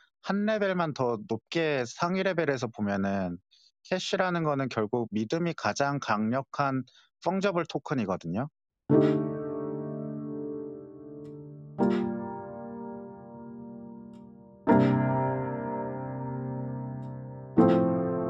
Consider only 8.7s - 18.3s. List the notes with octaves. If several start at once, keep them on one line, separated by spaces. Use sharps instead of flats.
D3 A3 D#4 G4
G3 A#3 F4
C3 G3 A#3 D4
A2 F3 A3 C4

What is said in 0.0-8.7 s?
한 레벨만 더 높게 상위 레벨에서 보면은 cash라는 거는 결국 믿음이 가장 강력한 fungible token이거든요.